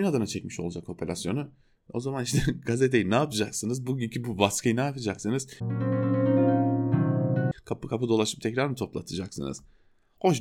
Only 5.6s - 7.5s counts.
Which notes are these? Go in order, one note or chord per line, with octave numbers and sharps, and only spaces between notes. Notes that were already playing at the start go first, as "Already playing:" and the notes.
Already playing: A#2 F#3
C#4
C4
C#4
C4
C#4
D#4
F4
D#4
C3 D#3 F#3
F#4